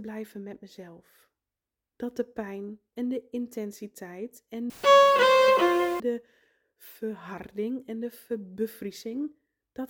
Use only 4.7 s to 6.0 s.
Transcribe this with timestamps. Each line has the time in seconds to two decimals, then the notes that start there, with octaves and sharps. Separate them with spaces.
4.83 C#5
5.18 C5
5.59 F4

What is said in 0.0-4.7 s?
blijven met mezelf. Dat de pijn en de intensiteit en